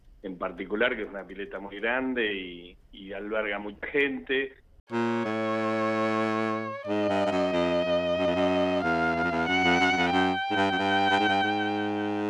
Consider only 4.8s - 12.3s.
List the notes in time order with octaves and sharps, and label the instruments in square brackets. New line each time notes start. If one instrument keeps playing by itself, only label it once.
[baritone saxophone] A#2 [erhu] C#5
[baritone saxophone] A2
[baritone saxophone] G#2 [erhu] D#5
[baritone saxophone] G2
G2
F#2
F2
F2
F#2
F2
F#2
[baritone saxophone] E2 [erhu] F5
[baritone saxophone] E2
F2
E2
[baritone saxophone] F#2 [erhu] F#5
[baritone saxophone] F2
F#2
F#2
F2
[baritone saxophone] F#2 [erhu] G5
[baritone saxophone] G#2
G2
F#2
G2
G2
G#2
G2
G#2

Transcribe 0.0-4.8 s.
en particular, que es una pileta muy grande y, y alberga mucha gente,